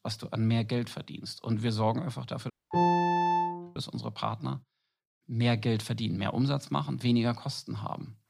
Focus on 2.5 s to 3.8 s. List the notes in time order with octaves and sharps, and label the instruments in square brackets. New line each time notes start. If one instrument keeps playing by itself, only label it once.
[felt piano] F3 [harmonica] A5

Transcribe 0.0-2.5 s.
was du an mehr Geld verdienst. Und wir sorgen einfach dafür,